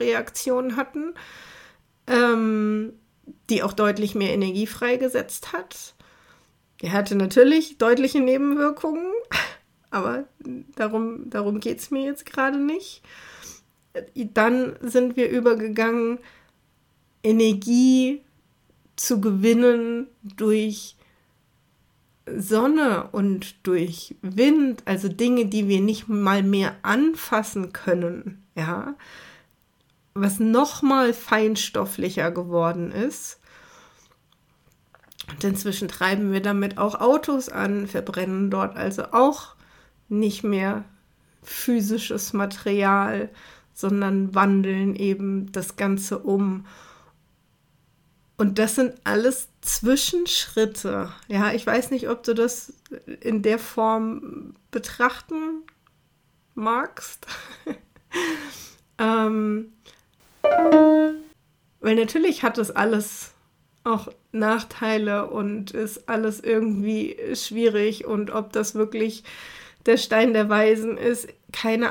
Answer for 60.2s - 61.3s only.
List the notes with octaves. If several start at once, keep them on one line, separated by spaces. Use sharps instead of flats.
D5
F5
E4
D5
D#4